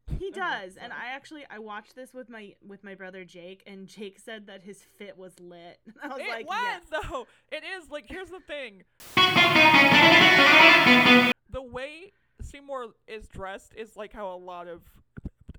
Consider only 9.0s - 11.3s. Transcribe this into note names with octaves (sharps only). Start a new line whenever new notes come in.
F#4
F4
D#4
C#4
D4
E4
F4
F#4
C#4
D4
D#4
E4
F4
B3
B3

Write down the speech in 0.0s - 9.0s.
he does. And. I actually I watched this with my with my brother Jake and Jake said that his fit was lit. I was it like, was yes. though. It is like here's the thing: